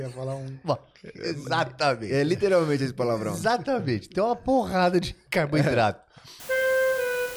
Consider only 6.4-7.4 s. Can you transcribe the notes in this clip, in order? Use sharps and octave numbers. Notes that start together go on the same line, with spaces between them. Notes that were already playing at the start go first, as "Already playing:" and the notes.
C5
B4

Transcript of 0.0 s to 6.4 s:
Ia falar um. Bom, exatamente. É literalmente esse palavrão. Exatamente. Tem uma porrada de carboidrato.